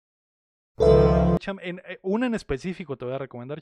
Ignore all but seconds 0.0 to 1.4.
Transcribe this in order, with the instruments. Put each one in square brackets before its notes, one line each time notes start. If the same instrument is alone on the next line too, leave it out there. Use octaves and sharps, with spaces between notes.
[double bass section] C#2 D#3 F3 [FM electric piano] A4 B4 E5